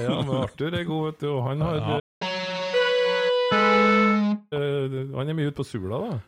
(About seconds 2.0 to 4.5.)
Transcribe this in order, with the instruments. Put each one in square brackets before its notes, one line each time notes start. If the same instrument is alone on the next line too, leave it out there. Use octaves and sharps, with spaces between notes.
[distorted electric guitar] C#5 A#5
[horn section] B4
[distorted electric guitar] G#3 [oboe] A4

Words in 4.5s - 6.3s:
øh, han er mye ute på Sula, da.